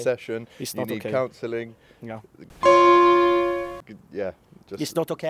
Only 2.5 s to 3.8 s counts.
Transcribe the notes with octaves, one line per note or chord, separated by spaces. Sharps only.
F4 C#5 C6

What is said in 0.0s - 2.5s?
obsession. It's you not need okay. counselling. Yeah.